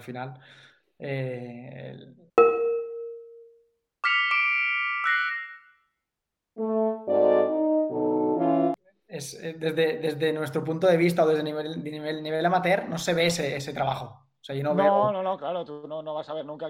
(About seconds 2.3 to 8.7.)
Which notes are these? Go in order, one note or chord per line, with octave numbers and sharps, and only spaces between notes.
A#4
D6 F6 B6 C#7 F7
D6 D7 E7
E6 F#6 A#6 C7
A3
G#2 C4 F#4 A4 D5
D#4
B2 D3 F#3 D#4 A4
E3 C#4 F4